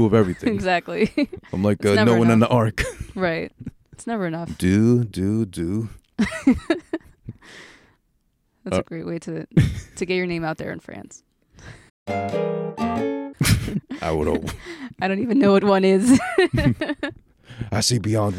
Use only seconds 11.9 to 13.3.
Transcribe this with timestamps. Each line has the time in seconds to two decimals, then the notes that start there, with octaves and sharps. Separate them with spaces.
12.07 G2 G#3 G4 F5
12.31 E3 G3 G4 G#4 A#4
12.78 F2 A#3 G4 A5
12.96 C#4 G4 A4